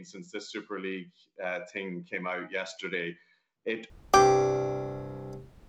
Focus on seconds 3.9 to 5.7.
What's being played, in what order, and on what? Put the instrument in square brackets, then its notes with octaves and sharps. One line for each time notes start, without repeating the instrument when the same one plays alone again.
[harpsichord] C2 G2 D6 [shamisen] G4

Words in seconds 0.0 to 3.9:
since this Super League uh, thing came out yesterday. It